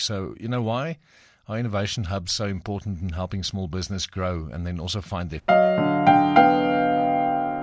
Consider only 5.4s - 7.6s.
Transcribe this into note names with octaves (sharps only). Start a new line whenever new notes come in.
F#3 D#5 F5
D3
D3 F5 G5
B3 F5 G5